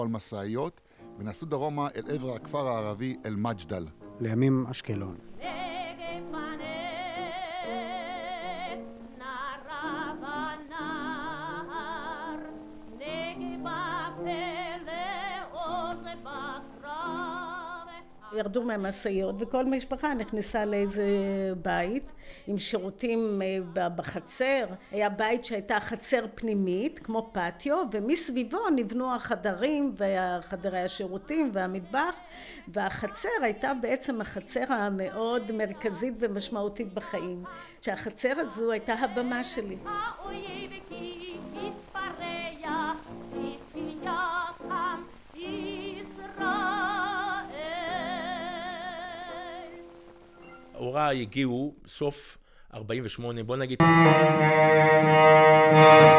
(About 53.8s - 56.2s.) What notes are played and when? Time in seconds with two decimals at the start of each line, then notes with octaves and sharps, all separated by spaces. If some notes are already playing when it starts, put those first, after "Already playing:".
Already playing: E3
54.05 D#3
54.39 D#3
55.06 D#3
55.74 D#3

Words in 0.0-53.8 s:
על משאיות ונסעו דרומה אל עבר הכפר הערבי אל-מג'דל. לימים אשקלון. ירדו מהמשאיות וכל משפחה נכנסה לאיזה בית עם שירותים אה, בחצר. היה בית שהייתה חצר פנימית כמו פטיו ומסביבו נבנו החדרים וחדרי השירותים והמטבח והחצר הייתה בעצם החצר המאוד מרכזית ומשמעותית בחיים. שהחצר הזו הייתה הבמה שלי. הוריי הגיעו סוף 48, בוא נגיד